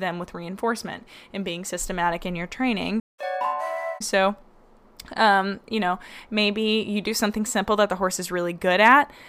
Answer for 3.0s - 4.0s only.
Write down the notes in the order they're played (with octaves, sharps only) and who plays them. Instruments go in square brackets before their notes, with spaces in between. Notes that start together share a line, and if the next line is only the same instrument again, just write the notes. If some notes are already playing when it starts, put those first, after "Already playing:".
[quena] C#5 [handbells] D5 F#5
[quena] A5 [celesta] B5 C6
[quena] E5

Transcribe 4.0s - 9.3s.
So, um, you know, maybe you do something simple that the horse is really good at.